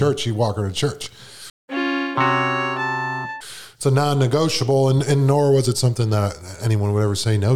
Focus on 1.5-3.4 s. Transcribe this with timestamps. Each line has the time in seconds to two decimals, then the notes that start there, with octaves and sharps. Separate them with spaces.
1.69 C#4 F4
2.17 C3 F#4 C#5
2.78 A5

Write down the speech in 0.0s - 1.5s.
church, you walk her to church